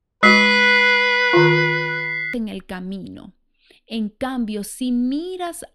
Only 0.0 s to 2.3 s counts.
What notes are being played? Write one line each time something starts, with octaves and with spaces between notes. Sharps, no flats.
G#3 F#4 B4 F#6 B6 C7
D#3 F4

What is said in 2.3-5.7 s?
en el camino. En cambio, si miras